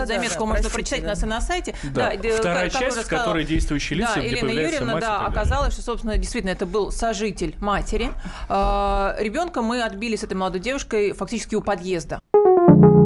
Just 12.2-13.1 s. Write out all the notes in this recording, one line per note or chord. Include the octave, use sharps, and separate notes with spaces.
G#4
F#4
F4
F2 D3 F3 G#3 D4
G#4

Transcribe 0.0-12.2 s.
да, заметку да, можно простите, прочитать да. у нас и на сайте. Да. Да, Вторая как, часть, в которой действующие лица, да, где Елена Юрьевна, мать да, оказалось, что, собственно, действительно, это был сожитель матери. А, ребенка мы отбили с этой молодой девушкой фактически у подъезда.